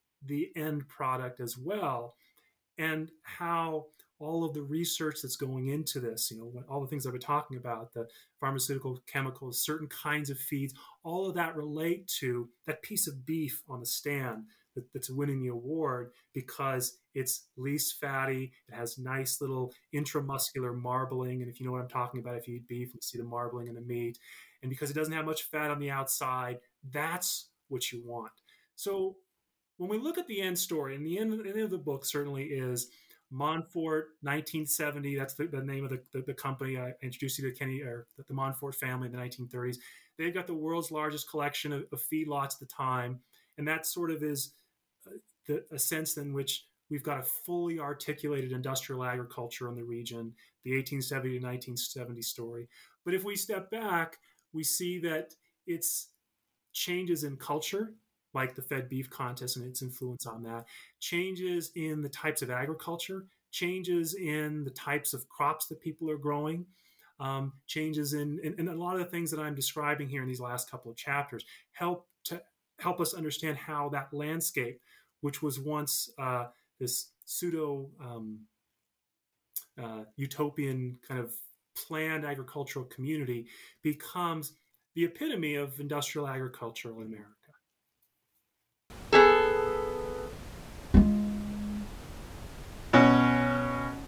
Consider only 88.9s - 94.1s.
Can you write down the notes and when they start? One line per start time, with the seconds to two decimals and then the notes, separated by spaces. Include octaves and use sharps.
89.13 B3 G#4 A4
90.94 G#3 F4
92.93 B2 C#4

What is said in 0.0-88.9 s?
the end product as well and how all of the research that's going into this, you know, all the things I've been talking about, the pharmaceutical chemicals, certain kinds of feeds, all of that relate to that piece of beef on the stand that, that's winning the award because it's least fatty, it has nice little intramuscular marbling. And if you know what I'm talking about, if you eat beef, you see the marbling in the meat. And because it doesn't have much fat on the outside, that's what you want. So when we look at the end story, and the end, the end of the book certainly is Monfort 1970. That's the, the name of the, the, the, company. I introduced you to Kenny or the, the Monfort family in the 1930s. They've got the world's largest collection of, of feedlots at the time, and that sort of is the, a sense in which we've got a fully articulated industrial agriculture in the region, the 1870 to 1970 story. But if we step back, we see that it's changes in culture like the fed beef contest and its influence on that, changes in the types of agriculture, changes in the types of crops that people are growing, um, changes in, in, in, a lot of the things that I'm describing here in these last couple of chapters help help us understand how that landscape, which was once uh, this pseudo um, uh, utopian kind of planned agricultural community, becomes the epitome of industrial agriculture in America.